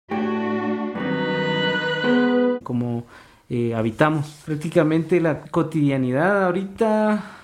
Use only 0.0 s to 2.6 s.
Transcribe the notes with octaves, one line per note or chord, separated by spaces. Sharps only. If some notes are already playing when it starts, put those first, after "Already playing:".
A2 A3 D4 F#4 G4
G2 D#3 F#3 C4 D#4 B4
G#3 B3 C5